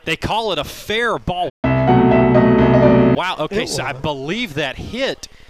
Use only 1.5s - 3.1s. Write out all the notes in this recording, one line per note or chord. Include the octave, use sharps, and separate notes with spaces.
C2 E5
B2 F#3 A3 F#5
C2 E5
B2 F#3 A3 D#5
C2
D#5
B2 F#3 A3 D5